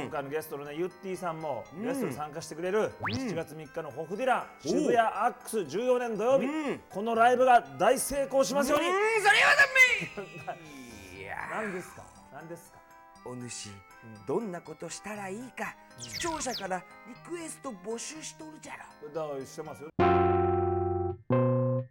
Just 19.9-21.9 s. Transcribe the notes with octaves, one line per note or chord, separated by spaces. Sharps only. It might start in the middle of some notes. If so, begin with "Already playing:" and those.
F#2 F4 F#4 G5 E6
B2 C5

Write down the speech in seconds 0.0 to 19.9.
今回のゲストのねゆってぃさんもん。ゲストに参加してくれる7月3日のホフディラン渋谷アックス14年土曜日。うん。このライブが大成功しますように。うんそれはダメ。何ですか？何ですか？お主、どんなことしたらいいか視聴者からリクエスト募集しとるじゃろ。だからしてますよ。